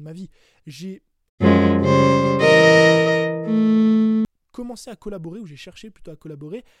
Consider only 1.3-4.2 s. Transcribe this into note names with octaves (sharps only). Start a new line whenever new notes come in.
F#2 F3 G#3
C#3 G3 C5
E3 A#4 D#5
A3